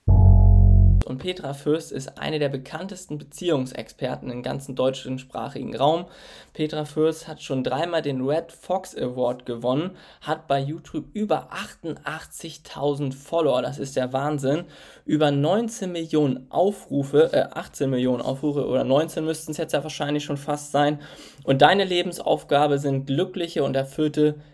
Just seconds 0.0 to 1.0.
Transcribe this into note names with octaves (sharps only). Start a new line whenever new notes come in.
F#1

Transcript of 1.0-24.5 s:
Und Petra Fürst ist eine der bekanntesten Beziehungsexperten im ganzen deutschsprachigen Raum. Petra Fürst hat schon dreimal den Red Fox Award gewonnen, hat bei YouTube über 88.000 Follower. Das ist der Wahnsinn. Über 19 Millionen Aufrufe, äh, 18 Millionen Aufrufe oder 19 müssten es jetzt ja wahrscheinlich schon fast sein. Und deine Lebensaufgabe sind glückliche und erfüllte